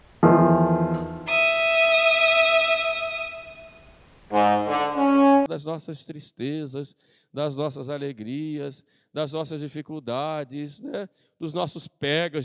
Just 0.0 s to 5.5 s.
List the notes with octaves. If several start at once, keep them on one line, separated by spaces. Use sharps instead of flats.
E2 D#3 F3
E5 D#6
G#2
D3
C#4